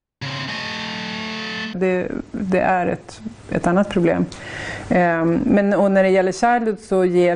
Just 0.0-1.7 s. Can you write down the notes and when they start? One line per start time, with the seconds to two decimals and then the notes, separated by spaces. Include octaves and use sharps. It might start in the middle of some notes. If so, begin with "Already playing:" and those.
0.22 C#3 C4
0.49 A3 D#5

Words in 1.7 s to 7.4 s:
det, det är ett, ett annat problem. Eh, men och när det gäller Childhood så ger